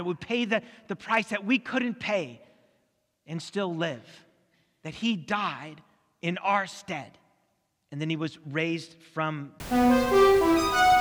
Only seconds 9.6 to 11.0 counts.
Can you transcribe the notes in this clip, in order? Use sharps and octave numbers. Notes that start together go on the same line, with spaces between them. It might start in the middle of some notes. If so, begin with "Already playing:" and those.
B3
C5
G4
E4
D#6
F#5